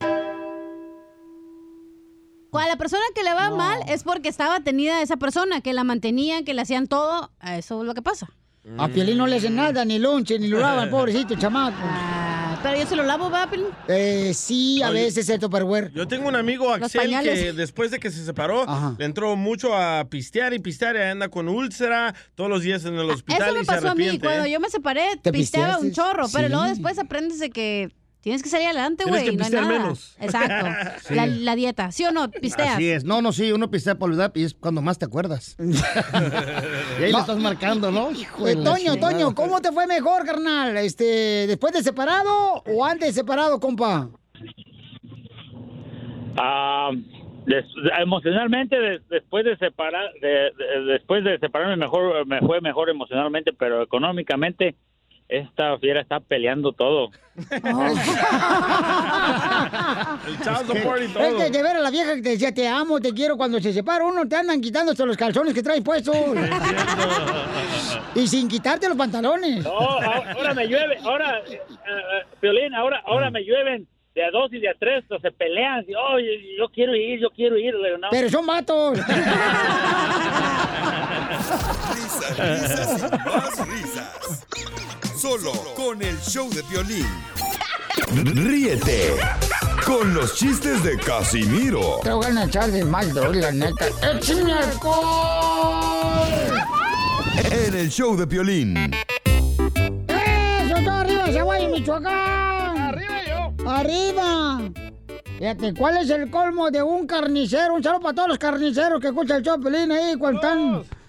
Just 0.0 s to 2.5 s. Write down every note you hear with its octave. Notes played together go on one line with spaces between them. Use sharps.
E4 G4 D#5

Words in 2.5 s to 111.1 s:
Cuando la persona que le va mal es porque estaba tenida esa persona, que la mantenían, que le hacían todo. A Eso es lo que pasa. A Piolín no le hacen nada, ni lonche, ni lo lavan, pobrecito, chamaco. Pero yo se lo lavo, ¿va, Piolín? Eh, sí, a Oye. veces el Tupperware. Yo tengo un amigo, Axel, que después de que se separó, le entró mucho a pistear y pistear y anda con úlcera todos los días en el hospital Eso me y se pasó a mí. Cuando ¿eh? yo me separé, ¿Te pisteaba un chorro. Pero luego después aprendes de que tienes que salir adelante, Tienes güey. No hay pistear nada. menos. Exacto. Sí. La, la dieta. ¿Sí o no? Pisteas. Así es. No, no, sí, uno pistea por olvidar y es cuando más te acuerdas. y ahí le estás marcando, ¿no? Hijo de Eh, Toño, chingada. Toño, ¿cómo te fue mejor, carnal? Este, ¿Después de separado o antes de separado, compa? Ah, des- emocionalmente des- después de separar de- de- después de separarme mejor me fue mejor emocionalmente pero económicamente esta fiera está peleando todo El child support y Es todo. que de ver a la vieja que te decía te amo, te quiero, cuando se separa uno te andan quitándose los calzones que traes puestos. y sin quitarte los pantalones. No, ahora me llueve ahora eh, eh, Piolín ahora ahora me llueven de a dos y de a tres pues, se pelean y, "Oh, yo, yo quiero ir yo quiero ir pero no Pero son vatos. Risas, risas y más risas. Solo con el show de violín. Ríete con los chistes de Casimiro Te voy a echar de mal, droga, la neta. ¡Échame alcohol! en el show de violín. ¡Eso está arriba, Zaguayo, Michoacán! ¡Arriba yo! ¡Arriba! Fíjate, ¿cuál es el colmo de un carnicero? Un saludo para todos los carniceros que escuchan el Chopelín ahí cuando están